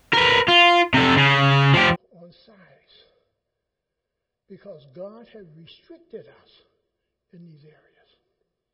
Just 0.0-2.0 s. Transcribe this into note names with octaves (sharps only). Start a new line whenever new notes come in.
A#4 B4
F4
C3 A4
C#3
F3 G4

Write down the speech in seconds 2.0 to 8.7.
on size because God had restricted us in these areas.